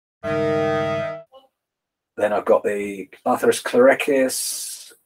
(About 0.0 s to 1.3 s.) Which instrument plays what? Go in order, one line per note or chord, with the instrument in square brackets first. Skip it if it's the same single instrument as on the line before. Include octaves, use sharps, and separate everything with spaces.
[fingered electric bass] C#2 G2 [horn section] D#3 [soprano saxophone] E5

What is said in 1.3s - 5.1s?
Then I've got the Atheris chlorechis.